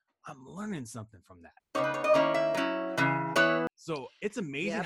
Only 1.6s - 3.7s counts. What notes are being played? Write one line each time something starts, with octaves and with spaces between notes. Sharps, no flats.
C#3 E3 B3 D#4 C#5
B4
C#5
D#5
D#3 A#3 C#4 E4 C#5
E5
F#3 C#4 E4
C#3 E3
E3 B3 E4 C#5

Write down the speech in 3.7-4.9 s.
So it's amazing yep.